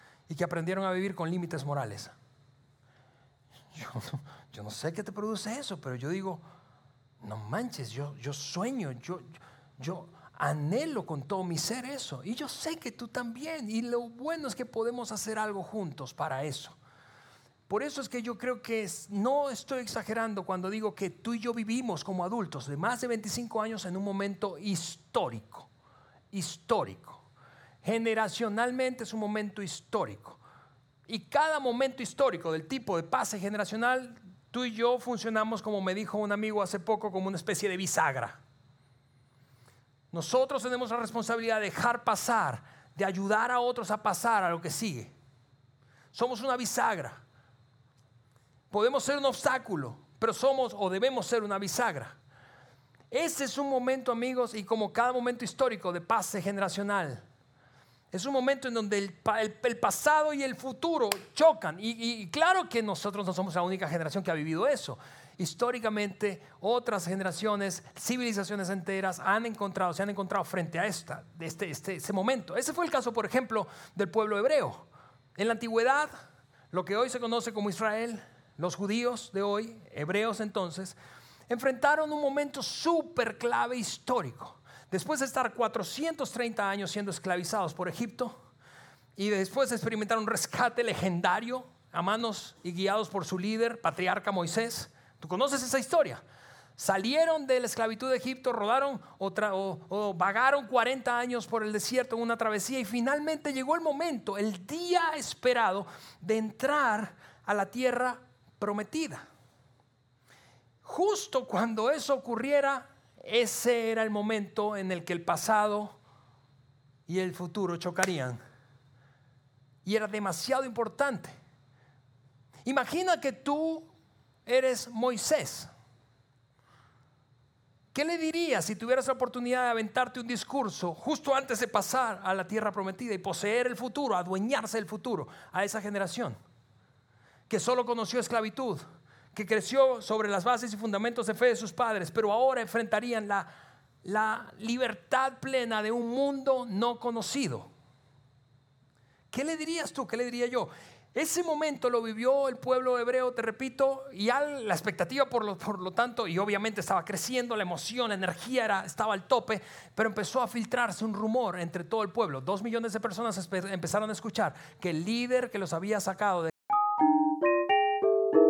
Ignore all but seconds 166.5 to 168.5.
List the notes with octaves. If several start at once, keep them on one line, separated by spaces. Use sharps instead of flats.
G#5 D#6
D4 D#4 G5 A#5
F4 D5 C6 A#6 D#7
G#4 G5 A#6 D7 F7
G4 A4 E5
D#4 E4 G#4 A#4 B4 E5